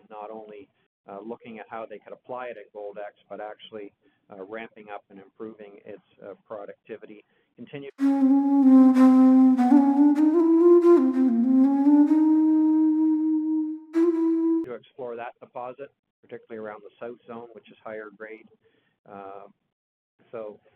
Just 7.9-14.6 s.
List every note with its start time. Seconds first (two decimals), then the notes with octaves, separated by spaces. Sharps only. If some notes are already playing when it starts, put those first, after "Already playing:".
8.00 C#4
8.22 C4
8.31 C#4
8.63 C4
8.94 C4
9.57 B3
9.71 D4
9.77 C#4
9.98 D4
10.15 D4
10.19 D#4
10.34 F4
10.40 E4
10.61 F4
10.81 F4
10.98 C4
11.13 C4
11.29 A#3
11.44 C4
11.65 C#4
11.86 D4
12.06 D#4
13.94 E4
14.03 F4
14.13 E4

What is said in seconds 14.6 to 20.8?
to explore that deposit, particularly around the South Zone, which is higher grade. Uh, so